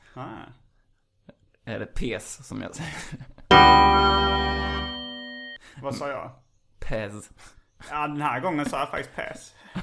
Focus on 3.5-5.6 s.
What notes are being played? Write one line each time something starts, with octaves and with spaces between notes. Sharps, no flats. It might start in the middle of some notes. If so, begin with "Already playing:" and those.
C#2 D3 G3 B3 G4 A#6 G7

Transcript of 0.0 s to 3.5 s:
Nej. Eller PES som jag säger.